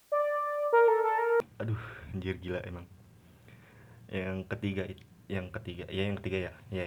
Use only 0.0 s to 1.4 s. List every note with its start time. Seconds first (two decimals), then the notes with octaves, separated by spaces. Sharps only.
0.12 D5
0.73 A#4
0.88 A4
1.04 A4
1.18 A#4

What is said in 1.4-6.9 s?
aduh anjir gila emang yang ketiga yang ketiga ya yang ketiga ya. Ya